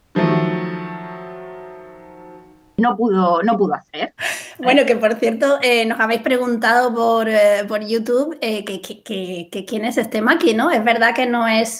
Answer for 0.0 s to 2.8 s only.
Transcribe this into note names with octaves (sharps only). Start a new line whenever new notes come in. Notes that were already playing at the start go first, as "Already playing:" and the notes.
D#3 F3 F#3 A3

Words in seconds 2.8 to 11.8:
no, pudo, no pudo hacer. Bueno, que por cierto, eh, nos habéis preguntado por, eh, YouTube que, quién es este Maki, ¿no? Es verdad que no es